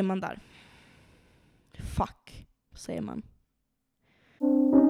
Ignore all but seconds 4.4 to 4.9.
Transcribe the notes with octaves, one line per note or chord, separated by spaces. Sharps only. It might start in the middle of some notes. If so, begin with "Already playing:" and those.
Already playing: C4 D4
C#4 D#4